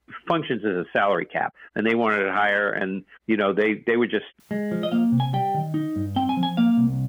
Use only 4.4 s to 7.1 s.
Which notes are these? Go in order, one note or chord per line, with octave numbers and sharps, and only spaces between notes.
G#3
F3
D#5
A#3 F5
C3
G#5
G3 G5
D#3
D#4
G2
C4 G5
G#5
F3
G#5
A#3 F5
C2